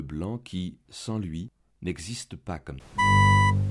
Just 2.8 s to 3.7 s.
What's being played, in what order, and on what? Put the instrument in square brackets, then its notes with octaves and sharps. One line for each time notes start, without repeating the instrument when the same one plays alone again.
[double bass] G1 [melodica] B5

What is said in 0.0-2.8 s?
blanc qui, sans lui, n'existe pas comme